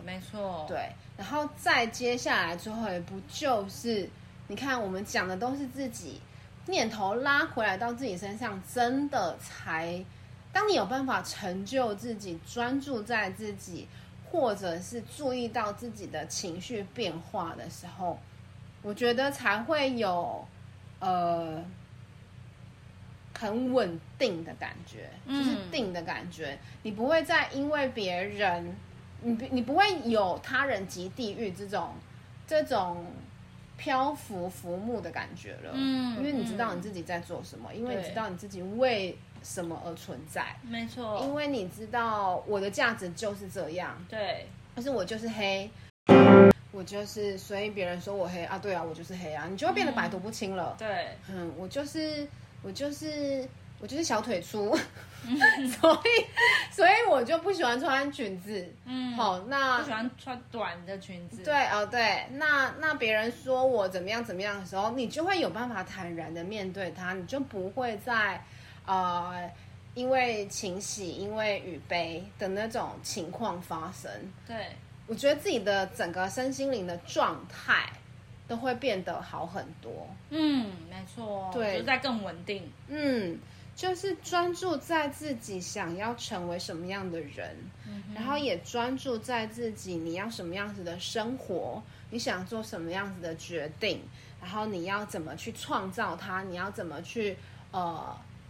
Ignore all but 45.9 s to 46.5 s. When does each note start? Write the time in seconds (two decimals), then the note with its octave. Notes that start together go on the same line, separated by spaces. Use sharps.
46.09 A2 F3 G3 C4 G4
46.27 G3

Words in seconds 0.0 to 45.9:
嗯，没错，对，然后再接下来最后，一步就是你看我们讲的都是自己。念头拉回来到自己身上，真的才，当你有办法成就自己，专注在自己，或者是注意到自己的情绪变化的时候，我觉得才会有呃很稳定的感觉，就是定的感觉。嗯、你不会再因为别人，你你不会有他人及地狱这种这种。漂浮浮木的感觉了，嗯，因为你知道你自己在做什么，嗯，因为你知道你自己为什么而存在，没错，因为你知道我的价值就是这样，对，但是我就是黑，